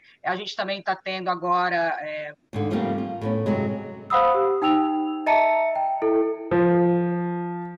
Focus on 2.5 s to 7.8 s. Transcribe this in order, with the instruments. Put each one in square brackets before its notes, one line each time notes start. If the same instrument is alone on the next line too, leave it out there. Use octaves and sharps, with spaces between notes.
[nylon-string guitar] D#2 G#2 D3
C#3 F3 G3 A3 A#3 C4
F4
A2 B3 C#4
G2 C3 F#3 G#3
[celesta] C5 F5 F#5 B5 D#6 E6
G4
D#4 G5 E6 F7
D#5 E5 A5 A#5 C#7
G5
E4 A4
[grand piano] F3